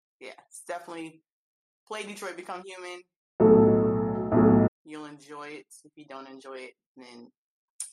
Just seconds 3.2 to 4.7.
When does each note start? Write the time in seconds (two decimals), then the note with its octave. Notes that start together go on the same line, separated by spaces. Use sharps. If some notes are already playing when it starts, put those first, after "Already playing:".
3.40 B1 A2 F#3 A4
4.32 B1 A2 F#3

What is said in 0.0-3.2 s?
yeah, it's definitely play Detroit Become Human.